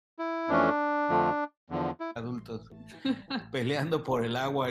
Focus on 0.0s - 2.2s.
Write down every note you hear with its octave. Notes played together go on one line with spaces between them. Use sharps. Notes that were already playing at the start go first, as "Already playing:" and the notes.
E4
F2 E3 A3 C#4 D4
F2 D3 F3 A3
E2 D3 F3
E4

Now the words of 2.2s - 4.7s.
adultos, peleando por el agua